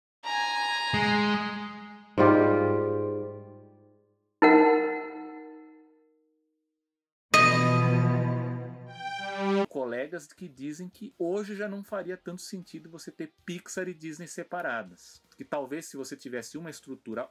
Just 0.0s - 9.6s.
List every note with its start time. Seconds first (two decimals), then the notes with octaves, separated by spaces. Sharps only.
0.24 G#5 A#5
0.94 G#3
2.18 G#2 G3 F4 G4
4.42 D#4 A#4 F#5
7.34 B2 E3 F3 D#5
8.86 G5
9.18 G3